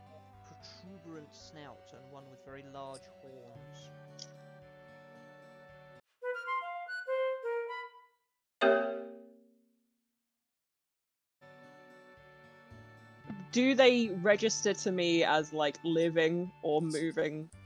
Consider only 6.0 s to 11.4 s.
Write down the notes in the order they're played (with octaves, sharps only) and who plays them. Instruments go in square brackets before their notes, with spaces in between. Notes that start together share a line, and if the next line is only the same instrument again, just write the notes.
[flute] B4
F6
C6
F5
F#6
C5
A#4
B5
[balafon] A#3 C4 G4 A#4 C#5 E5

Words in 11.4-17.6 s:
Do they register to me as like living or moving?